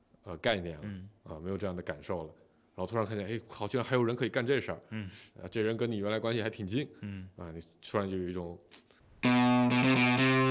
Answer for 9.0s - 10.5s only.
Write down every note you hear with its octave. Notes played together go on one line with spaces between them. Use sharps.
B2
B2
C3
B2
C3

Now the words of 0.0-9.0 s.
呃概念了。嗯啊，没有这样的感受了。然后突然看见，哎，好，居然还有人可以干这事儿，嗯，啊，这人跟你原来关系还挺近嗯啊，你突然就有一种，